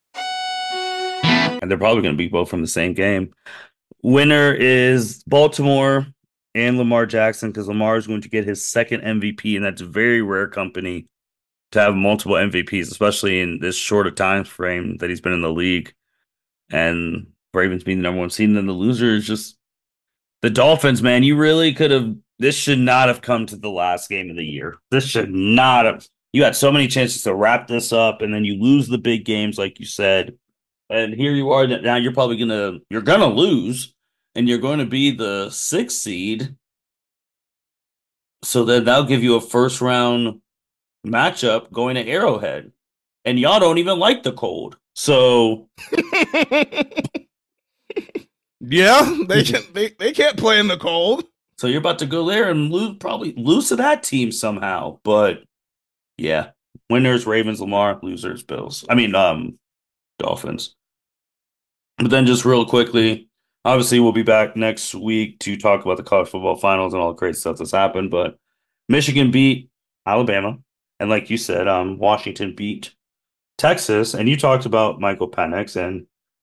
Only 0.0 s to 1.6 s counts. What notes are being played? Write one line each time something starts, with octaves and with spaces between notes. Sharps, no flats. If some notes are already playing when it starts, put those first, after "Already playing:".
F#5
F#4
E3 A3 B3 B4 B5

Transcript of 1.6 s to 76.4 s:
They're probably gonna be both from the same game. Winner is Baltimore and Lamar Jackson because Lamar is going to get his second MVP, and that's very rare company to have multiple MVPs, especially in this short a time frame that he's been in the league. And Ravens being the number one seed, and then the loser is just the Dolphins. Man, you really could have. This should not have come to the last game of the year. This should not have you had so many chances to wrap this up and then you lose the big games like you said and here you are now you're probably gonna you're gonna lose and you're going to be the sixth seed so then that'll give you a first round matchup going to arrowhead and y'all don't even like the cold so yeah, they can they, they can't play in the cold. So you're about to go there and lose probably lose to that team somehow but yeah winners ravens lamar losers bills i mean um dolphins But then just real quickly, obviously we'll be back next week to talk about the college football finals and all the great stuff that's happened. But Michigan beat Alabama, and like you said, um, Washington beat Texas. And you talked about Michael Penix, and